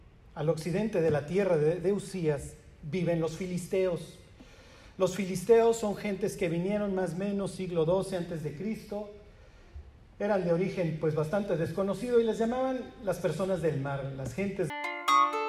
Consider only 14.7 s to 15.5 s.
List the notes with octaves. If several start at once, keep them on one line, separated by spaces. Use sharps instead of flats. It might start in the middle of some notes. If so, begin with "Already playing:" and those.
Already playing: D4
F4
D4 C#6 D#6
A4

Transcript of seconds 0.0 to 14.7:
al occidente de la tierra de, Usías, viven los filisteos. Los filisteos son gentes que vinieron más o menos siglo XII antes de Cristo, eran de origen pues bastante desconocido y les llamaban las personas del mar, las gentes